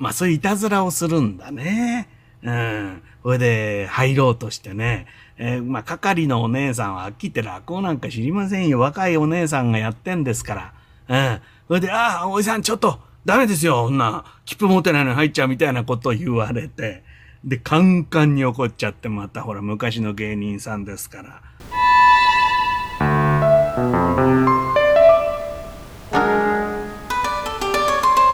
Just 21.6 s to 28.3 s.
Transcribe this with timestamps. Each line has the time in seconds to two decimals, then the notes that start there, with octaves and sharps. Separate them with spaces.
21.74 A5 B5
23.00 D2
23.42 E5
23.77 B2
23.93 F2
24.18 C3
24.47 C6
24.76 D5
24.96 E5
25.09 D6
26.13 F#3 G#3 D4 A#4
27.10 B4
27.24 D5
27.46 A4
27.61 G4
27.74 D5
27.88 C#5
28.03 C6
28.17 C5